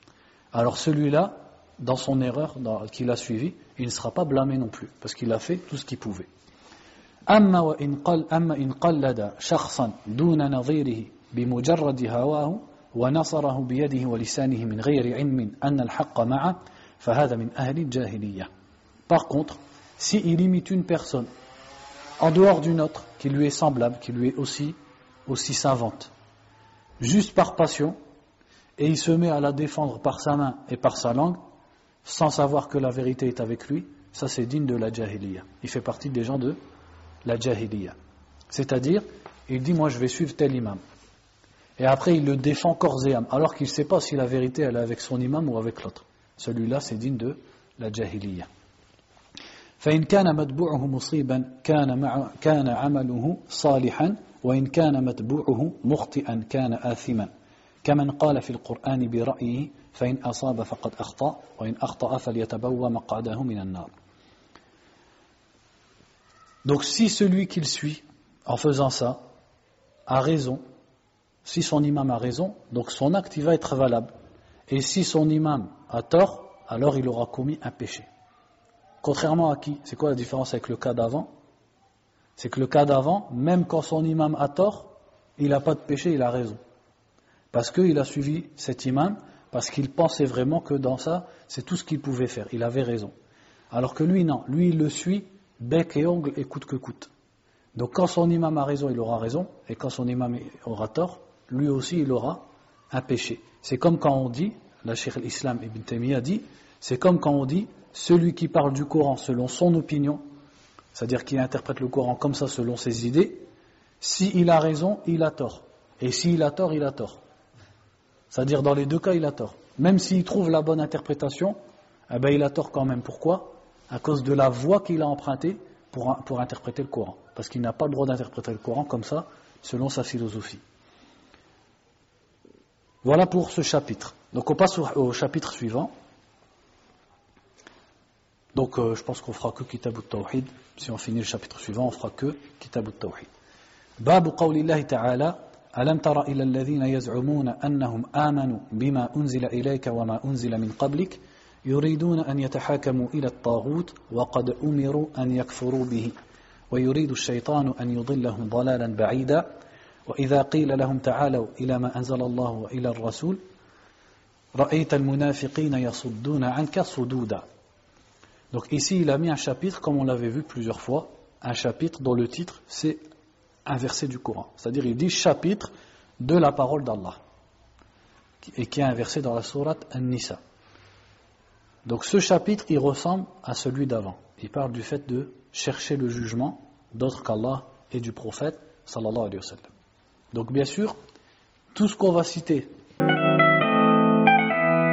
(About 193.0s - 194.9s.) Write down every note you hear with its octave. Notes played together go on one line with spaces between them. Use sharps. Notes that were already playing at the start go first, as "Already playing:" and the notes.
Already playing: D#3 F#3 C4
F#5
E5
E5
E3 A3 C4 D#5
G5
F#5
E3 B3 E5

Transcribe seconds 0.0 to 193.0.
Alors celui-là, dans son erreur qu'il a suivi, il ne sera pas blâmé non plus, parce qu'il a fait tout ce qu'il pouvait. أما وإن قل أما إن قلد شخصا دون نظيره بمجرد هواه ونصره بيده ولسانه من غير علم أن الحق معه فهذا من أهل الجاهلية. par contre, s'il imite une personne en dehors d'une autre qui lui est semblable, qui lui est aussi, savante, juste par passion, et il se met à la défendre par sa main et par sa langue, sans savoir que la vérité est avec lui, ça c'est digne de la jahiliya. Il fait partie des gens de la jahiliya. C'est-à-dire, il dit moi je vais suivre tel imam. Et après il le défend corps alors qu'il ne sait pas si la vérité elle est avec son imam ou avec l'autre. Celui-là c'est digne de la jahiliya. فإن كان متبوعه مصيبا كان مع كان عمله صالحا وإن كان متبوعه مخطئا كان آثما كمن قال في القرآن برأيه فإن أصاب فقد أخطأ وإن أخطأ فليتبوى مقعده من النار Donc si celui qu'il suit, en faisant ça, a raison, si son imam a raison, donc son acte il va être valable. Et si son imam a tort, alors il aura commis un péché. Contrairement à qui C'est quoi la différence avec le cas d'avant? C'est que le cas d'avant, même quand son imam a tort, il n'a pas de péché, il a raison. Parce qu'il a suivi cet imam, parce qu'il pensait vraiment que dans ça, c'est tout ce qu'il pouvait faire. Il avait raison. Alors que lui, non. Lui, il le suit bec et ongle et coûte que coûte. Donc quand son imam a raison, il aura raison, et quand son imam aura tort, lui aussi il aura un péché. C'est comme quand on dit, la Cheikh l'Islam Ibn Taymiyyah dit, c'est comme quand on dit, celui qui parle du Coran selon son opinion, c'est-à-dire qu'il interprète le Coran comme ça selon ses idées, s'il a raison, il a tort. Et s'il a tort, il a tort. C'est-à-dire dans les deux cas, il a tort. Même s'il trouve la bonne interprétation, eh ben, il a tort quand même. Pourquoi? À cause de la voie qu'il a empruntée pour, pour interpréter le Coran. Parce qu'il n'a pas le droit d'interpréter le Coran comme ça, selon sa philosophie. Voilà pour ce chapitre. Donc on passe au, chapitre suivant. Donc euh, je pense qu'on fera que Kitab al-Tawhid. Si on finit le chapitre suivant, on fera que Kitab al-Tawhid. باب قول الله تعالى ألم تر إلى الذين يزعمون أنهم آمنوا بما أنزل إليك وما أنزل من قبلك يريدون أن يتحاكموا إلى الطاغوت وقد أمروا أن يكفروا به ويريد الشيطان أن يضلهم ضلالا بعيدا وإذا قيل لهم تعالوا إلى ما أنزل الله وإلى الرسول رأيت المنافقين يصدون عنك صدودا Donc ici il a mis un chapitre comme on l'avait vu plusieurs fois, un chapitre dont le titre c'est un verset du Coran. C'est-à-dire il dit chapitre de la parole d'Allah et qui est un dans la sourate An-Nisa. Donc ce chapitre, il ressemble à celui d'avant. il parle du fait de chercher le jugement d'autres qu'Allah et du prophète sallallahu alayhi wa sallam. Donc bien sûr, tout ce qu'on va citer